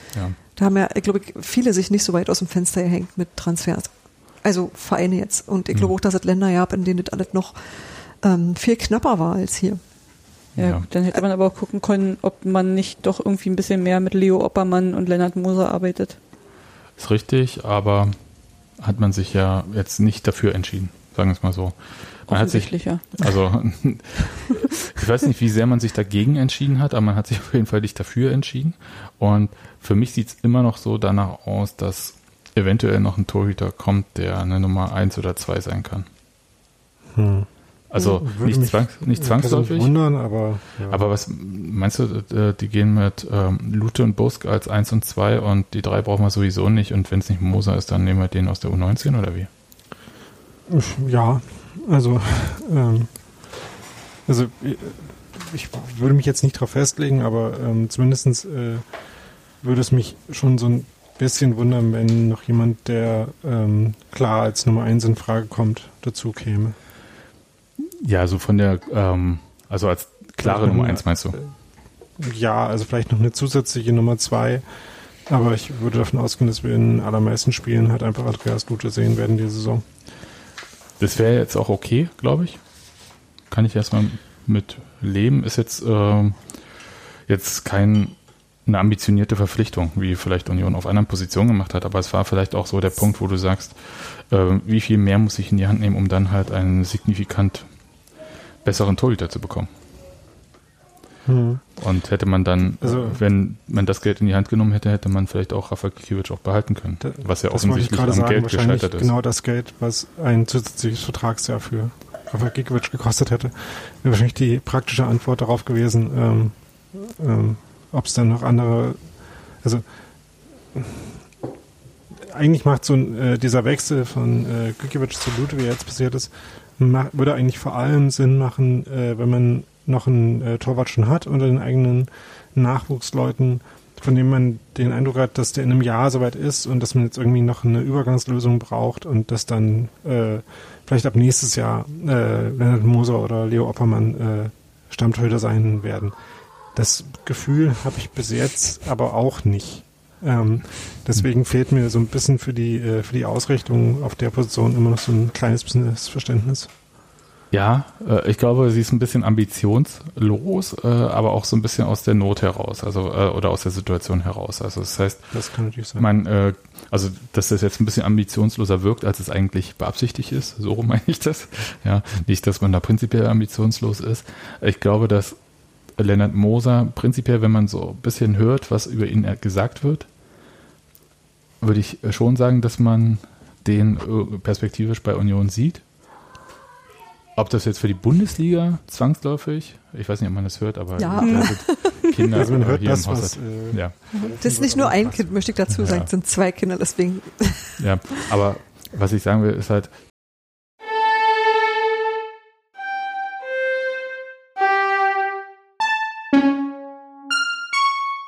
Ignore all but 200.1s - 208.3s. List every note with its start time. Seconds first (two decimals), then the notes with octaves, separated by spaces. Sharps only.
200.87 A4
202.77 G5
203.42 C5
204.58 G4
205.80 A5
206.33 C#4
207.30 F6
207.73 C#6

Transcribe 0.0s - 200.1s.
Ja. Da haben ja, ich glaube ich, viele sich nicht so weit aus dem Fenster gehängt mit Transfers. Also Vereine jetzt. Und ich glaube Mhm. auch, dass es Länder gab, in denen das alles noch ähm, viel knapper war als hier. ja, Ja. gut, dann hätte man aber auch gucken können, ob man nicht doch irgendwie ein bisschen mehr mit Leo Oppermann und Lennart Moser arbeitet. Ist richtig, aber hat man sich ja jetzt nicht dafür entschieden, sagen wir es mal so. Man hat sich, ja. also ich weiß nicht, wie sehr man sich dagegen entschieden hat, aber man hat sich auf jeden Fall nicht dafür entschieden. Und für mich sieht es immer noch so danach aus, dass eventuell noch ein Torhüter kommt, der eine Nummer eins oder zwei sein kann. Hm. Also Würde nicht, zwangs, nicht zwangsläufig. wundern, aber ja. Aber was meinst du, äh, die gehen mit ähm, Lute und Busk als 1 und 2 und die drei brauchen wir sowieso nicht und wenn es nicht Moser ist, dann nehmen wir den aus der U19 oder wie? Ja, also, ähm, also äh, ich würde mich jetzt nicht darauf festlegen, aber ähm, zumindest äh, würde es mich schon so ein bisschen wundern, wenn noch jemand, der ähm, klar als Nummer eins in Frage kommt, dazu käme. Ja, so von der, ähm, also als klare Also, Nummer 1 meinst du? Ja, also vielleicht noch eine zusätzliche Nummer zwei, aber ich würde davon ausgehen, dass wir in allermeisten Spielen halt einfach Andreas Lute sehen werden diese Saison. Das wäre jetzt auch okay, glaube ich. Kann ich erstmal mit leben. Ist jetzt, ähm, jetzt kein, eine ambitionierte Verpflichtung, wie vielleicht Union auf anderen Positionen gemacht hat, aber es war vielleicht auch so der Punkt, wo du sagst, ähm, wie viel mehr muss ich in die Hand nehmen, um dann halt einen signifikant besseren Torhüter zu bekommen. Hm. Und hätte man dann, Also- wenn man das Geld in die Hand genommen hätte, hätte man vielleicht auch Rafa Kiewicz auch behalten können. Da- was ja offensichtlich am sagen, Geld gescheitert ist. Genau das Geld, was ein zusätzliches Vertragsjahr für Rafa Gikiewicz gekostet hätte, wäre wahrscheinlich die praktische Antwort darauf gewesen, ähm, ähm, ob es dann noch andere, also eigentlich macht so äh, dieser Wechsel von äh, Gikiewicz zu Lute, wie er jetzt passiert ist, ma- würde eigentlich vor allem Sinn machen, äh, wenn man noch einen äh, Torwart schon hat unter den eigenen Nachwuchsleuten, von dem man den Eindruck hat, dass der in einem Jahr soweit ist und dass man jetzt irgendwie noch eine Übergangslösung braucht und dass dann äh, vielleicht ab nächstes Jahr äh, Leonard Moser oder Leo Oppermann äh, Stammtorhüter sein werden. Das Gefühl habe ich bis jetzt aber auch nicht. Ähm, deswegen fehlt mir so ein bisschen für die, äh, für die Ausrichtung auf der Position immer noch so ein kleines bisschen das Verständnis. Ja, äh, ich glaube, sie ist ein bisschen ambitionslos, äh, aber auch so ein bisschen aus der Not heraus, also äh, oder aus der Situation heraus. Also das heißt, Das kann natürlich sein. man, äh, also dass das jetzt ein bisschen ambitionsloser wirkt, als es eigentlich beabsichtigt ist. So meine ich das. Ja, nicht, dass man da prinzipiell ambitionslos ist. Ich glaube, dass Lennart Moser prinzipiell, wenn man so ein bisschen hört, was über ihn gesagt wird, würde ich schon sagen, dass man den äh, perspektivisch bei Union sieht. Ob das jetzt für die Bundesliga zwangsläufig, ich weiß nicht, ob man das hört, aber Ja. Kinder also man äh, hört hier das, im was äh, Ja. Das ist nicht nur ein Kind, möchte ich dazu sagen. Ja. Es sind zwei Kinder, deswegen. Ja, aber was ich sagen will, ist halt,